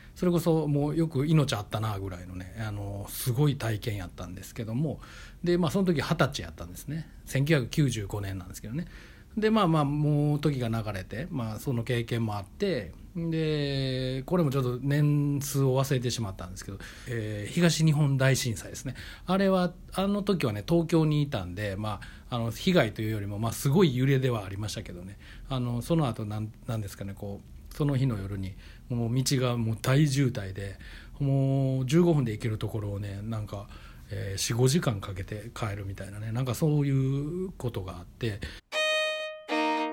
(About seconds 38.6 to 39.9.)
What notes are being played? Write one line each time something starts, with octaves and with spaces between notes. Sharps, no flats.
D#5
A#3 D#4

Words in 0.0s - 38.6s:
それこそもうよく命あったなぐらいのねあのすごい体験やったんですけども。で、まあ、その時二十歳やったんですね。1995年なんですけどね。でまあまあもう時が流れて、まあ、その経験もあってでこれもちょっと年数を忘れてしまったんですけど、えー東日本大震災ですね。あれはあの時はね東京にいたんで、まあ、あの被害というよりも、まあ、すごい揺れではありましたけどね。あのその後なんなんですかねこうその日の夜にもう道がもう大渋滞で もう15分で行けるところをねなんか、えー、45時間かけて帰るみたいなねなんかそういうことがあって、